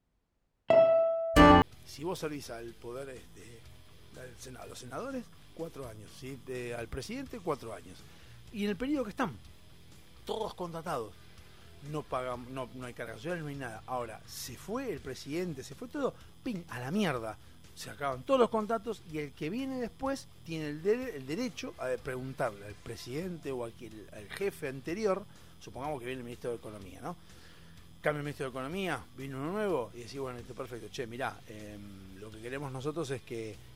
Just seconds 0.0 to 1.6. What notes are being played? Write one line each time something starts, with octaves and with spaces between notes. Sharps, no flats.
E5
F2 D4 D5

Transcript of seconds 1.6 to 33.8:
Si vos servís al poder este, al Senado, a los senadores, cuatro años, ¿sí? Eh, al presidente, cuatro años. Y en el periodo que están, todos contratados. No pagan, no, hay carga no hay nada. Ahora, se fue el presidente, se fue todo, ping, a la mierda. Se acaban todos los contratos y el que viene después tiene el, dere- el derecho a preguntarle al presidente o al, jefe anterior, supongamos que viene el ministro de Economía, ¿no? Cambia el ministro de Economía, vino uno nuevo y decís, bueno, esto perfecto, che, mirá, em, lo que queremos nosotros es que